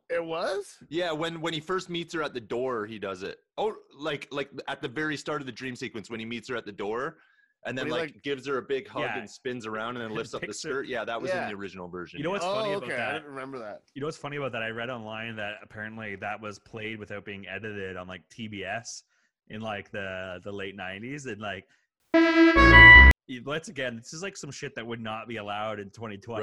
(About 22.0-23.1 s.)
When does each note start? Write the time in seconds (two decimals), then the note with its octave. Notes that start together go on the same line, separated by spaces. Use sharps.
22.14 E4
22.56 A#1 C#5
22.73 B5
22.96 C2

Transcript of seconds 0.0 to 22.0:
it was. Yeah, when when he first meets her at the door, he does it. Oh, like like at the very start of the dream sequence when he meets her at the door, and then like, like- gives her a big hug Yeah. and spins around and then lifts up the Picks her- skirt. Yeah, that was in the original version. You know yeah. what's funny oh, about okay. I didn't remember that. You know what's funny about that? I read online that apparently that was played without being edited on like TBS in like the the late '90s, and like